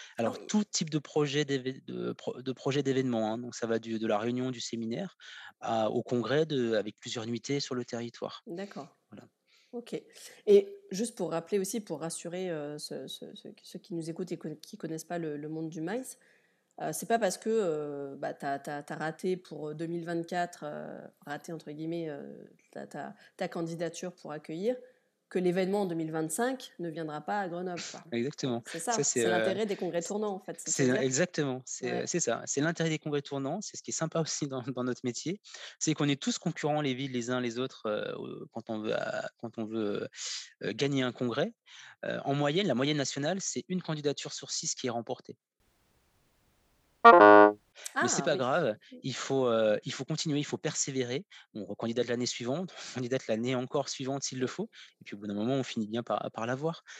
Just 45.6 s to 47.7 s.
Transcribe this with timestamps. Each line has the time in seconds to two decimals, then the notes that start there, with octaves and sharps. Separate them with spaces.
47.05 A#3
47.12 F3
47.20 G#2